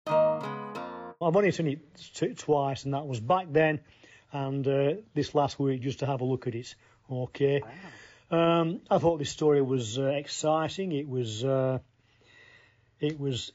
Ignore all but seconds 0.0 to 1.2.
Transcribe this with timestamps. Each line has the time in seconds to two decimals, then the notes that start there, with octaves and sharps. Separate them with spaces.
0.06 G#2 D#3 A#3 D#5
0.41 C#3 G#3 B3
0.75 F2 F3 A#3